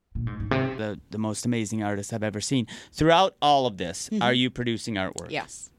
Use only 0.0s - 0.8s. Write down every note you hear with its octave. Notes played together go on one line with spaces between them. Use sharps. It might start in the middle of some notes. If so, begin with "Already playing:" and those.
A#2
G#2
G#2
C3